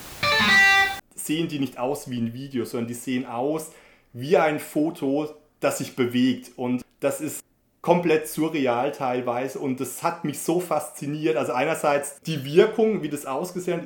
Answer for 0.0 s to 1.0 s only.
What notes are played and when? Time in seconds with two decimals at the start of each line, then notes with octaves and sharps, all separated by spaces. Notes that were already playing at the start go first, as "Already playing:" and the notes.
0.24 D5
0.32 A4
0.40 G#3
0.48 G4